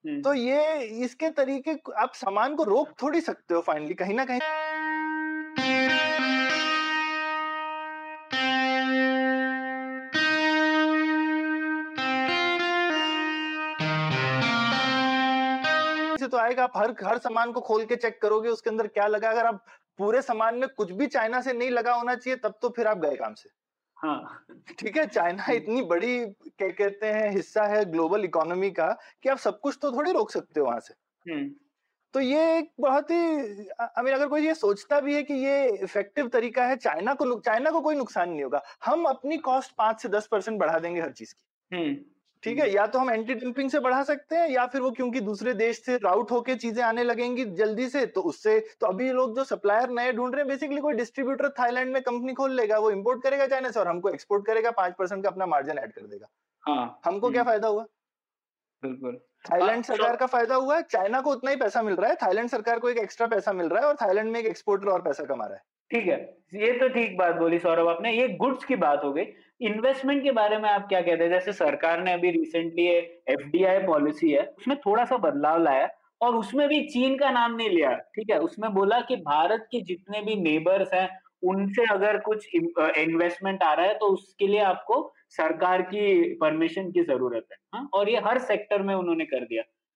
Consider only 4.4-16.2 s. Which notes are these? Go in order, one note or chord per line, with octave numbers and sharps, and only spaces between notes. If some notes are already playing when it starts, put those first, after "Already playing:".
Already playing: D#4
C4
D#4
C4
D#4
C4
D#4
C4
F4
F4
D#4
D#3
C3
A#3
C4
D#4